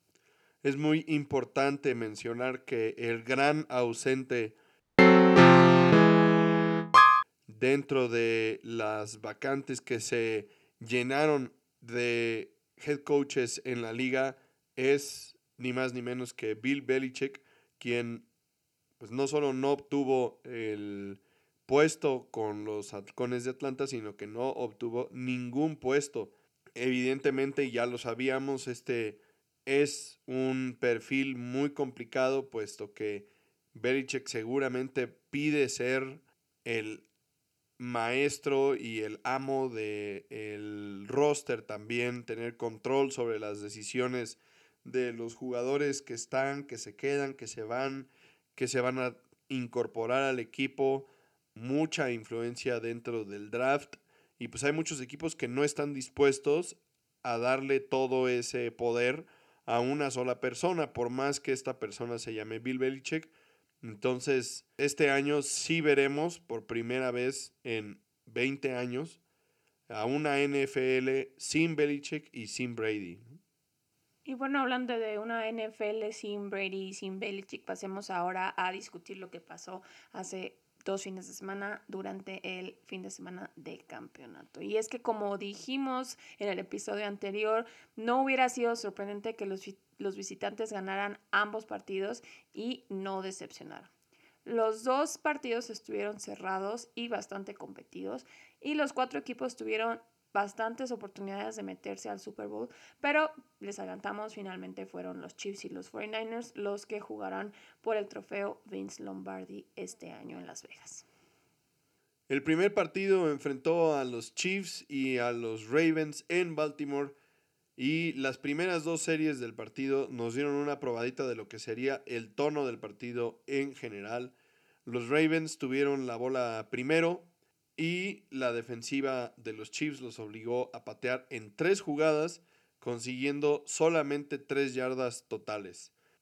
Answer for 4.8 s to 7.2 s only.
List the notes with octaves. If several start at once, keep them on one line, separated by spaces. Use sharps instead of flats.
F#3 C4 A4 C7
C3 F3 G4
E3 G#3
C6 D6 D#6 G#6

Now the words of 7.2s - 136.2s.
dentro de las vacantes que se llenaron de head coaches en la liga es ni más ni menos que Bill Belichick, quien pues no solo no obtuvo el puesto con los halcones de Atlanta, sino que no obtuvo ningún puesto. Evidentemente ya lo sabíamos, este es un perfil muy complicado, puesto que Belichick seguramente pide ser el maestro y el amo del el roster también, tener control sobre las decisiones de los jugadores que están, que se quedan, que se van, que se van a incorporar al equipo, mucha influencia dentro del draft y pues hay muchos equipos que no están dispuestos a darle todo ese poder a una sola persona, por más que esta persona se llame Bill Belichick. Entonces, este año sí veremos por primera vez en 20 años a una NFL sin Belichick y sin Brady. Y bueno, hablando de una NFL sin Brady y sin Belichick, pasemos ahora a discutir lo que pasó hace dos fines de semana durante el fin de semana de campeonato. Y es que como dijimos en el episodio anterior, no hubiera sido sorprendente que los, los visitantes ganaran ambos partidos y no decepcionaran. Los dos partidos estuvieron cerrados y bastante competidos y los cuatro equipos tuvieron bastantes oportunidades de meterse al Super Bowl, pero les adelantamos, finalmente fueron los Chiefs y los 49ers los que jugarán por el trofeo Vince Lombardi este año en Las Vegas. El primer partido enfrentó a los Chiefs y a los Ravens en Baltimore y las primeras dos series del partido nos dieron una probadita de lo que sería el tono del partido en general. Los Ravens tuvieron la bola primero, y la defensiva de los Chiefs los obligó a patear en tres jugadas, consiguiendo solamente tres yardas totales.